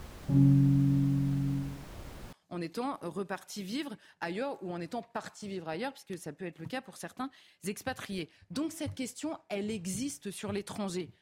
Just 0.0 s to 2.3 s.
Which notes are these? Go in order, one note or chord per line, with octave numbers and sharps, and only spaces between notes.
C#3 F#3 C#4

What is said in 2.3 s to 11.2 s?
en étant reparti vivre ailleurs ou en étant parti vivre ailleurs, puisque ça peut être le cas pour certains expatriés. Donc cette question, elle existe sur l'étranger.